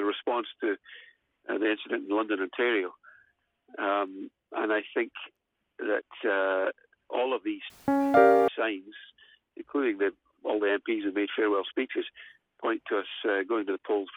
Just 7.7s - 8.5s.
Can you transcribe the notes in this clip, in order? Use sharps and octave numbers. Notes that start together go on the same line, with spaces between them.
C#4
G4 A#4 D5 F5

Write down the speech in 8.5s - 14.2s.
signs, including the, all the MPs who made farewell speeches, point to us uh, going to the polls